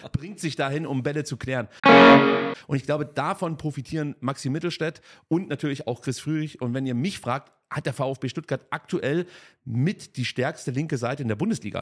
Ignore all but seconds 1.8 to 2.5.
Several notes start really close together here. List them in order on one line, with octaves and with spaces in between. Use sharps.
C#4 A#3 C#3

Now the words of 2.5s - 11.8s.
Und ich glaube, davon profitieren Maxi Mittelstädt und natürlich auch Chris Frühlich. Und wenn ihr mich fragt, hat der VfB Stuttgart aktuell mit die stärkste linke Seite in der Bundesliga.